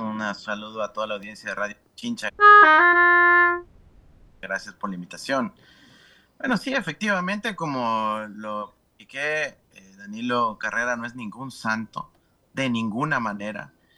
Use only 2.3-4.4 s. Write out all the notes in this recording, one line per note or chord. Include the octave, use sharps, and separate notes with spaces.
G#4
D#4
F4
F4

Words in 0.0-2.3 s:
Un saludo a toda la audiencia de Radio Chincha.